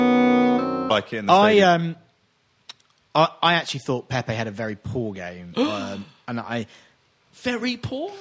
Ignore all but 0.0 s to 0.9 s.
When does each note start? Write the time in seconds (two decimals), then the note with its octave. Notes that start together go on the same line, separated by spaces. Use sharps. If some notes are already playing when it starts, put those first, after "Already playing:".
Already playing: F#2 D#3 F#3 B3
0.57 C4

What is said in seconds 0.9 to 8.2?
like it in the I um, I, I actually thought Pepe had a very poor game, um, and I, very poor.